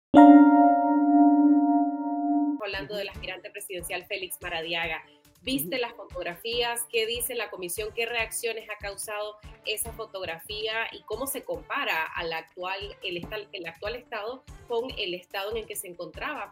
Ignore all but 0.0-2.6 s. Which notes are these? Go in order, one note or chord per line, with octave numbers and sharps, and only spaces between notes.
C#4 D4 F5 A#5